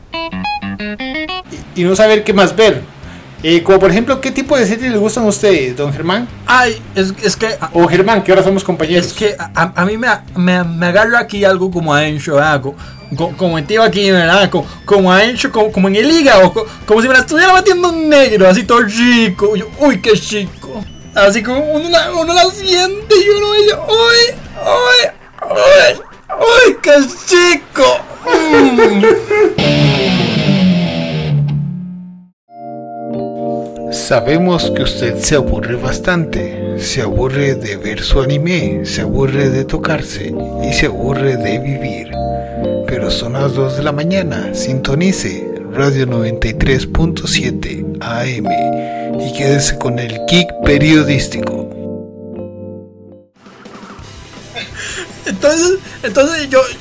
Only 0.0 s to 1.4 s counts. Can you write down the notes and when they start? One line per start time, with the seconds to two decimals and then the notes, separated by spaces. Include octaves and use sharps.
0.14 E4
0.32 F#2
0.44 G#5
0.62 G2
0.80 G#3
1.00 C4
1.14 D#4
1.29 F#4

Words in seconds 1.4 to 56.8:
y no saber qué más ver. Eh, como por ejemplo, ¿qué tipo de series les gustan a ustedes, don Germán? Ay, es, es que O Germán, que ahora somos compañeros. Es que a, a mí me, me, me agarra aquí algo como adentro, ¿verdad? Co- co- Como, metido aquí, ¿verdad? Co- Como, adentro, como, como en el hígado, co- como si me la estuviera metiendo un negro, así todo. Yo, uy, qué chico. Así como uno la, uno la siente y uno dice, uy, uy, uy, uy, qué chico. Mm. Sabemos que usted se aburre bastante. Se aburre de ver su anime, se aburre de tocarse y se aburre de vivir. Pero son las 2 de la mañana. Sintonice Radio 93.7 AM y quédese con el kick periodístico. Entonces, entonces yo,